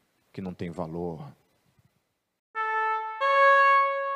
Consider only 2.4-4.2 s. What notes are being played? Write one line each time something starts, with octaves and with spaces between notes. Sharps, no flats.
A4
C#5